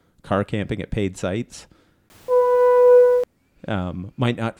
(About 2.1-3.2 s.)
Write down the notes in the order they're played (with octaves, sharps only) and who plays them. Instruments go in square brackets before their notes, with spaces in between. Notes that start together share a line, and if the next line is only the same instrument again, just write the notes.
[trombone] B4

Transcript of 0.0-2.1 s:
car camping at paid sites